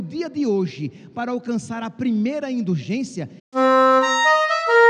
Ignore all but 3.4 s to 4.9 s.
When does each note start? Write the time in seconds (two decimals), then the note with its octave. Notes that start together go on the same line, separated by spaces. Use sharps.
3.55 C4
4.02 A#5
4.25 D#5
4.50 E5
4.68 A#4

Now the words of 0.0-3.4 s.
dia de hoje para alcançar a primeira indulgência,